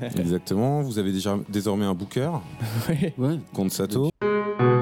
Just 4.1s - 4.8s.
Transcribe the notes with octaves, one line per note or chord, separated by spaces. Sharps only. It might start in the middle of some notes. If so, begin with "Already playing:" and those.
G#3
B2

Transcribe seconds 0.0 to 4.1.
exactement. Vous avez déjà désormais un booker, Ouais. Sato.